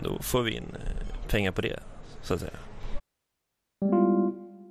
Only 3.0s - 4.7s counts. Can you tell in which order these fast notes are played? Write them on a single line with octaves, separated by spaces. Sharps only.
G3 G#3 B3 F4 E4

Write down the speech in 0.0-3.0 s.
Då får vi in eh, pengar på det, så att säga.